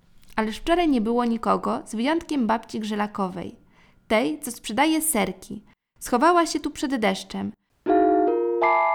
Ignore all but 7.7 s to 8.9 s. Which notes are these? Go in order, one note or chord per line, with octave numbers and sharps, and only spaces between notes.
D#4 E4 F#4 G#4 F5
F4 A#4
E5 G#5 A5 B5 D6 C7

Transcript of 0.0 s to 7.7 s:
Ależ wczoraj nie było nikogo, z wyjątkiem babci Grzelakowej, tej, co sprzedaje serki. Schowała się tu przed deszczem.